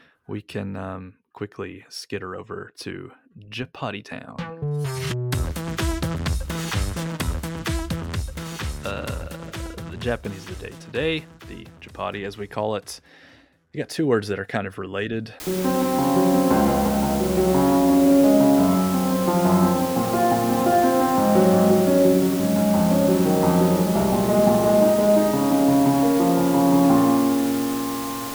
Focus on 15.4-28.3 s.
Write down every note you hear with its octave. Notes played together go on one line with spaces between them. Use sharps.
F#3
C4
C4
C#3
F#3
C4
C#2
C#2
C#2
C#2
F#3
F#3
C#3
C#3
C#4
C#4
G#3
C#3
F#2
F#2
C4
C4
F3
F#2
C4
C4
A#2
F4
A#2
C4
F4
C4
C4
G#2
F#3
G#2
F#3
C#4
F#3
F#3
G#2
G#2
F2
C#4
F#3
D#3
F2
F#3
G#3
C2
A#2
G#3
A#2
G#3
D#4
G#3
D#4
C#3
C#3
C#3
C#3
A#3
F3
C#3
C#3
C#3
A#2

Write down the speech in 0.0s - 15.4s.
We can um, quickly skitter over to Japati Town. Uh, the Japanese of the day today, the Japati as we call it, you got two words that are kind of related.